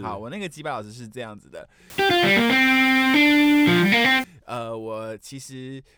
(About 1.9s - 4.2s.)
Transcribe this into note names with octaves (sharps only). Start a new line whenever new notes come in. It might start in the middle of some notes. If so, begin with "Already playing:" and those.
G4
F4
G3
A#3
C4
D4
F3
G3
A#3
C4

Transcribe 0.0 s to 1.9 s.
好，我那个鸡巴老师是这样子的，